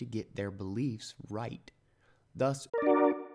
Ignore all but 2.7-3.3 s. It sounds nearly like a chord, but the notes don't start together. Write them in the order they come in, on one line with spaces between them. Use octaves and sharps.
A#4 D5 D4 F#4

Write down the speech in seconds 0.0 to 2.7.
get their beliefs right. Thus,